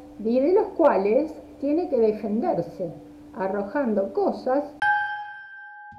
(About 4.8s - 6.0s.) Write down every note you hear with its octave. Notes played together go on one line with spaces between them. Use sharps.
G#5 G6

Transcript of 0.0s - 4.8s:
y de los cuales tiene que defenderse, arrojando cosas,